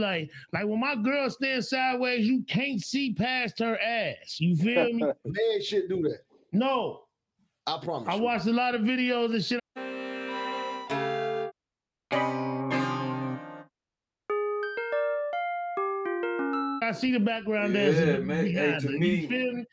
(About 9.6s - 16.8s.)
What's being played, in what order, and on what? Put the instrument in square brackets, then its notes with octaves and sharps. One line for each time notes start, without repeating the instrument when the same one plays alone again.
[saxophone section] G3 A#3 C4
[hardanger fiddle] B5
[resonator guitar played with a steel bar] C#3 A3 [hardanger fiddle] G4 F5
[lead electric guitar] C3 [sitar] C#4 [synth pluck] D5 D#5 B5
[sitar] D#3 F3 D4 [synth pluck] C4 G#5 C6
[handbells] G#4
G6
A#4
D5
F5
G4
F4
A#4
C#4
E6